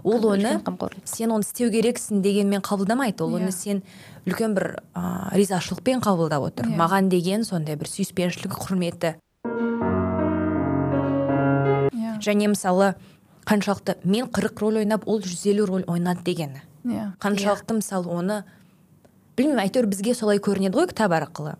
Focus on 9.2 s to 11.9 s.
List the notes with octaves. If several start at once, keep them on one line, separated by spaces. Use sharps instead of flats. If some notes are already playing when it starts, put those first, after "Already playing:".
A#3
F#2
D#4
C#3
C#4
C#3
G#4